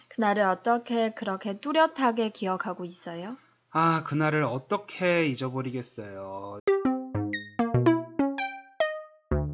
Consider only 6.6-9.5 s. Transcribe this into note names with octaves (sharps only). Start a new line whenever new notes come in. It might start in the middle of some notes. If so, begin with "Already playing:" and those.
G4
C4
G#2
A#6
A#3
B2
E4
C#4
G5
D#5
D2